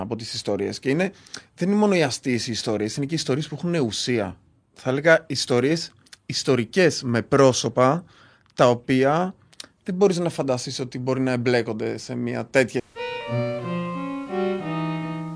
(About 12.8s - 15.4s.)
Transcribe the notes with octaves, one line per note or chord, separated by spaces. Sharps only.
A#4 B4
B2 D5
F3 C5
C#4
G3 F#4
E3 D#4